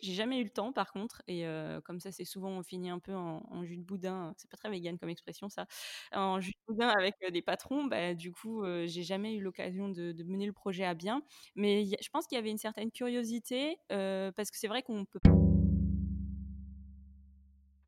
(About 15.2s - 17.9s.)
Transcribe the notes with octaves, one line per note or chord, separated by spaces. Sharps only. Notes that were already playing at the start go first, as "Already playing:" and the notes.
C#2 F#2 E3 G3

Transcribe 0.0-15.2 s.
J'ai jamais eu le temps par contre, et euh, comme ça c'est souvent on finit un peu en, jus de boudin, c'est pas très vegan comme expression ça, en jus de boudin avec euh, des patrons, bah, du coup euh, j'ai jamais eu l'occasion de, mener le projet à bien, mais je pense qu'il y avait une certaine curiosité, parce que c'est vrai qu'on peut